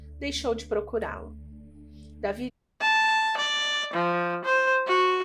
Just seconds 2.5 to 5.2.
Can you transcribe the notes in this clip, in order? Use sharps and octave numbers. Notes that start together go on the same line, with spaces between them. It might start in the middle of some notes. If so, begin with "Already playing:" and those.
A5
D5
F3
C5
F#4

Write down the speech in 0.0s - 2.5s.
deixou de procurá-lo. Davi